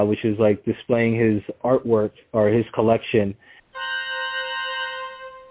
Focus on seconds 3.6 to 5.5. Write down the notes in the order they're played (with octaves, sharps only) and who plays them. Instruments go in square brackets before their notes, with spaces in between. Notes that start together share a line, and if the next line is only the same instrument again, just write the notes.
[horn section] C5 [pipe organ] A#5 F#6 G6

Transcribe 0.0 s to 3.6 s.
which is like displaying his artwork or his collection